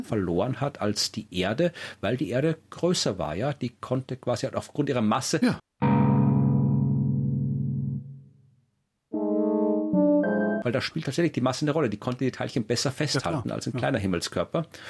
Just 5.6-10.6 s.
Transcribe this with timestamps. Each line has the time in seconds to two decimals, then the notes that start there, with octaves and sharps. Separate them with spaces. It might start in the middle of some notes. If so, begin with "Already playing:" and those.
5.82 G2 A#2 C#3 G#3 B4 A#5
9.14 G#3 A3 D#4
9.93 F#3 D4
10.23 A2 F3 G#3 C5 E5 G6